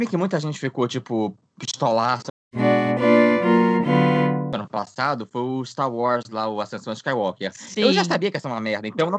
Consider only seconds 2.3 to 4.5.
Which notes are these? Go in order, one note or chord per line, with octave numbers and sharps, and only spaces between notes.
B2 G#3 D4 F#4 D5
A#3 D4 F4 B4 D5
F#3 A#3 F4 A#4
D3 F#3 B3 F4 B4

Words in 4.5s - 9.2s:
ano passado foi o Star Wars lá, o Ascensão Skywalker. Sim. Eu já sabia que ia ser uma merda, então eu não